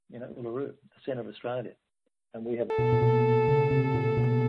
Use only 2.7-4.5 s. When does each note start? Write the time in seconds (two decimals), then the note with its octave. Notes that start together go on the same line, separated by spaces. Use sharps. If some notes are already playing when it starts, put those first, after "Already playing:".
Already playing: A4
2.78 B2
2.92 A#2
3.02 B2
3.48 C#3
3.71 C3
3.94 A#2
4.17 B2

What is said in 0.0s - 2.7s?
You know, Uluru, the centre of Australia, and we have